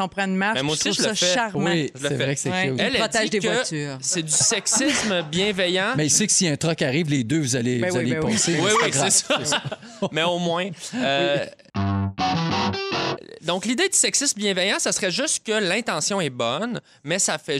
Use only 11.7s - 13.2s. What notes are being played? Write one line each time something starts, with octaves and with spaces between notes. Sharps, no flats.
G2
F2 C#4 F#5
E3 E4
G2 G#3 F#4 B4 G5 A#5
G4
E4 F#4 A#4 E5 F5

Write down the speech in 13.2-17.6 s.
Donc, l'idée du sexisme bienveillant, ça serait juste que l'intention est bonne, mais ça fait